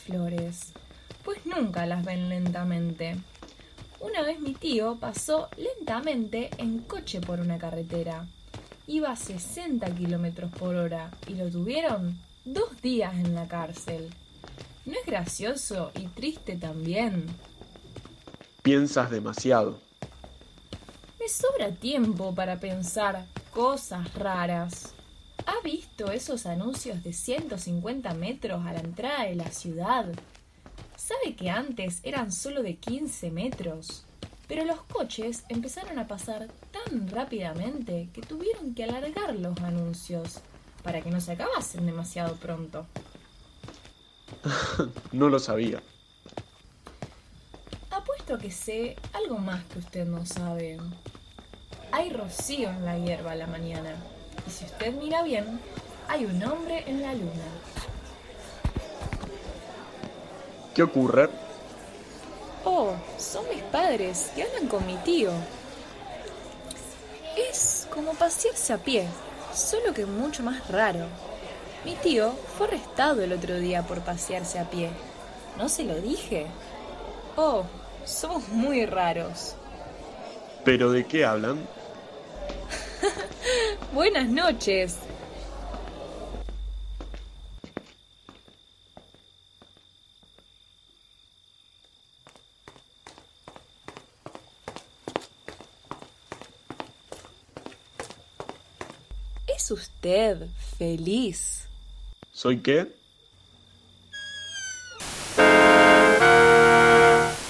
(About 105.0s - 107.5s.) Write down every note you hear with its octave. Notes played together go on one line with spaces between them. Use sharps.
F2 G#3 A3 D#4 C5 F5
D#2 A#2 A#3 A#4 F5 F#5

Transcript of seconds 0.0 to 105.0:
flores, pues nunca las ven lentamente. Una vez mi tío pasó lentamente en coche por una carretera. Iba a 60 kilómetros por hora y lo tuvieron dos días en la cárcel. ¿No es gracioso y triste también? Piensas demasiado. Sobra tiempo para pensar cosas raras. ¿Ha visto esos anuncios de 150 metros a la entrada de la ciudad? ¿Sabe que antes eran solo de 15 metros? Pero los coches empezaron a pasar tan rápidamente que tuvieron que alargar los anuncios para que no se acabasen demasiado pronto. No lo sabía. Apuesto que sé algo más que usted no sabe. Hay rocío en la hierba a la mañana. Y si usted mira bien, hay un hombre en la luna. ¿Qué ocurre? Oh, son mis padres que hablan con mi tío. Es como pasearse a pie, solo que mucho más raro. Mi tío fue arrestado el otro día por pasearse a pie. ¿No se lo dije? Oh, somos muy raros. ¿Pero de qué hablan? Buenas noches. ¿Es usted feliz? ¿Soy qué?